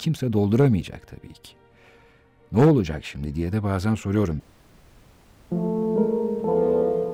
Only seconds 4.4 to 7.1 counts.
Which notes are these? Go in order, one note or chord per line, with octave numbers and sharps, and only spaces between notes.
F3 A3
G#3 A#4
E2 F3 A4 B4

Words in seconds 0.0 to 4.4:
kimse dolduramayacak tabii ki. Ne olacak şimdi diye de bazen soruyorum